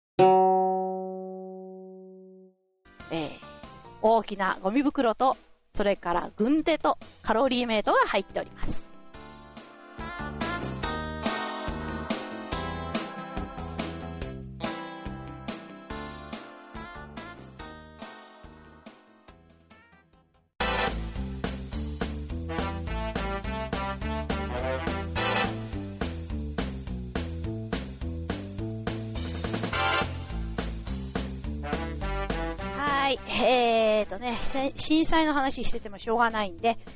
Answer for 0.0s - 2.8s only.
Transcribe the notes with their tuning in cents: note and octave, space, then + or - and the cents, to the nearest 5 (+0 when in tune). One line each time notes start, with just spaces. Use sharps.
F#3 +25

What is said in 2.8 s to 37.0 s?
えー、大きなゴミ袋と、それから軍手とカロリーメイトが入っております。とね、震災の話しててもしょうがないんで、